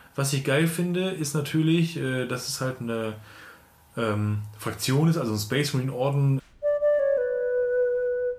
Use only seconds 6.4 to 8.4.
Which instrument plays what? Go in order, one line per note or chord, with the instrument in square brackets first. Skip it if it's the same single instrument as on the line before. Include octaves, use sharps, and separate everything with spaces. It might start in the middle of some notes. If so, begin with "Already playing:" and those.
[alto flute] D5
D5
C#5
B4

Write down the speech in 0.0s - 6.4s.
was ich geil finde, ist natürlich, äh, dass es halt eine ähm, Fraktion ist, also ein Space Marine Orden